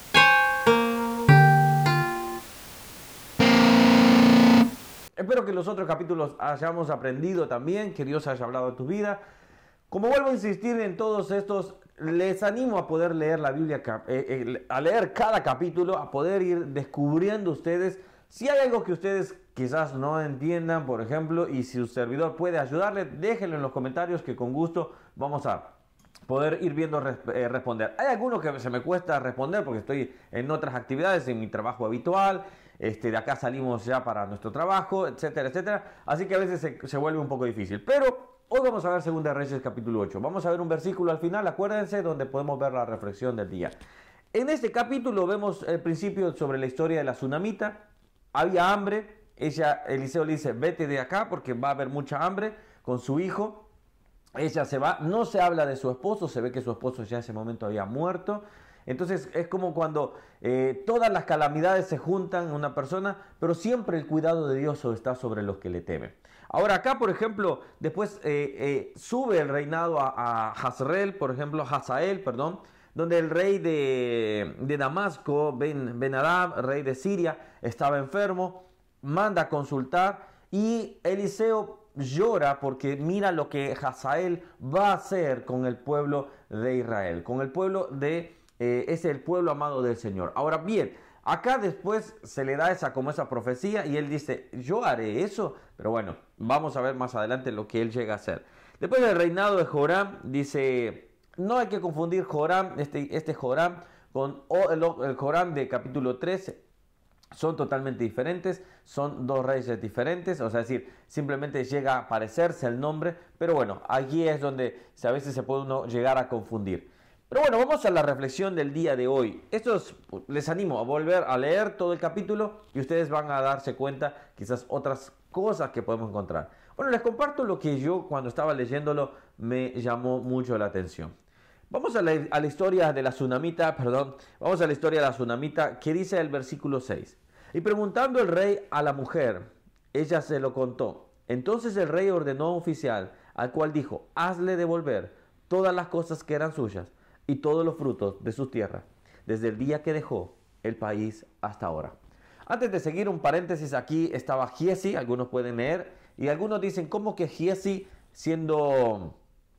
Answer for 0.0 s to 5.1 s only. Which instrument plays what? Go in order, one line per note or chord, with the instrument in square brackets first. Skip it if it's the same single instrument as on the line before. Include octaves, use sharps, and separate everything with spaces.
[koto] C5 C#5 G#5
A#3
[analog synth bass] D3 [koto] G4
[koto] F4
[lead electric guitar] A#3 C4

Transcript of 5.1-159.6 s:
Espero que los otros capítulos hayamos aprendido también, que Dios haya hablado de tu vida. Como vuelvo a insistir en todos estos, les animo a poder leer la Biblia, eh, eh, a leer cada capítulo, a poder ir descubriendo ustedes si hay algo que ustedes quizás no entiendan, por ejemplo, y si su servidor puede ayudarle, déjenlo en los comentarios que con gusto vamos a poder ir viendo eh, responder. Hay algunos que se me cuesta responder porque estoy en otras actividades, en mi trabajo habitual, este, de acá salimos ya para nuestro trabajo, etcétera, etcétera. Así que a veces se, se vuelve un poco difícil. Pero hoy vamos a ver 2 Reyes capítulo 8. Vamos a ver un versículo al final, acuérdense, donde podemos ver la reflexión del día. En este capítulo vemos el principio sobre la historia de la tsunamita. Había hambre, ella, Eliseo le dice, vete de acá porque va a haber mucha hambre con su hijo. Ella se va, no se habla de su esposo, se ve que su esposo ya en ese momento había muerto. Entonces es como cuando eh, todas las calamidades se juntan en una persona, pero siempre el cuidado de Dios está sobre los que le temen. Ahora acá, por ejemplo, después eh, eh, sube el reinado a, a por ejemplo, Hazael, perdón, donde el rey de, Damasco, Ben, ben rey de Siria, estaba enfermo, manda a consultar y Eliseo llora porque mira lo que Hazael va a hacer con el pueblo de Israel, con el pueblo de, eh, es el pueblo amado del Señor. Ahora bien, acá después se le da esa como esa profecía y él dice, yo haré eso, pero bueno, vamos a ver más adelante lo que él llega a hacer. Después del reinado de Joram, dice, no hay que confundir Joram, este, este Joram, con el, el Joram de capítulo 13, son totalmente diferentes, son dos reyes diferentes, o sea, decir, simplemente llega a parecerse el nombre, pero bueno, allí es donde a veces se puede uno llegar a confundir. Pero bueno, vamos a la reflexión del día de hoy. Esto les animo a volver a leer todo el capítulo y ustedes van a darse cuenta quizás otras cosas que podemos encontrar. Bueno, les comparto lo que yo cuando estaba leyéndolo me llamó mucho la atención. Vamos a la, historia de la tsunamita, perdón, vamos a la historia de la tsunamita que dice el versículo 6. Y preguntando el rey a la mujer, ella se lo contó. Entonces el rey ordenó a un oficial, al cual dijo, hazle devolver todas las cosas que eran suyas y todos los frutos de sus tierras, desde el día que dejó el país hasta ahora. Antes de seguir un paréntesis, aquí estaba Giesi, algunos pueden leer, y algunos dicen, ¿cómo que Giesi, siendo